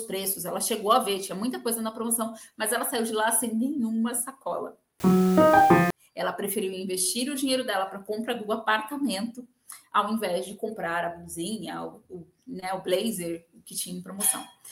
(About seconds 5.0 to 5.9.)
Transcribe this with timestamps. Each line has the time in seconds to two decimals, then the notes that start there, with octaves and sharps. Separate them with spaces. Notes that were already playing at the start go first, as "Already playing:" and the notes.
5.04 F#3
5.37 D#4
5.53 G5
5.70 F3